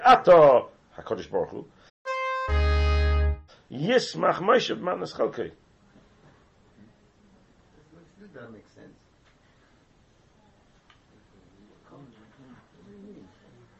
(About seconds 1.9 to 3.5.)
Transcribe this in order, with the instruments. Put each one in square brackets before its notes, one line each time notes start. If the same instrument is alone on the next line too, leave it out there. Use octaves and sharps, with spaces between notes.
[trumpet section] C5
[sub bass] D2 [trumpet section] C4 D#4 G#4